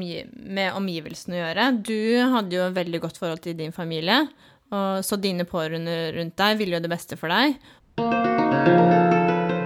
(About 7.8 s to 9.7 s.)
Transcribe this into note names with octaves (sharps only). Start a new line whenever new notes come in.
A#3
C5
F#4
D#4
C#3
F3
A#4
A4
A4
B4
C5